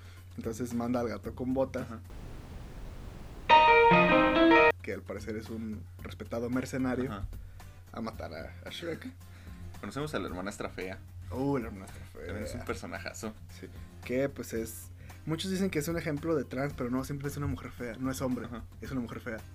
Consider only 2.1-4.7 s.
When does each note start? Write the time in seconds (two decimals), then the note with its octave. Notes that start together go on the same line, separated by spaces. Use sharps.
3.50 D#5 A#5
3.68 A#4
3.91 F3 D#5
4.09 C4 D#4
4.36 E4
4.51 A#4 D#5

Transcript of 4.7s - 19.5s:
que al parecer es un respetado mercenario, Ajá. a matar a, a Shrek. Conocemos a la hermanastra fea. Uh, la hermana También es un personajazo. Sí. Que pues es. Muchos dicen que es un ejemplo de trans, pero no, siempre es una mujer fea. No es hombre, Ajá. es una mujer fea.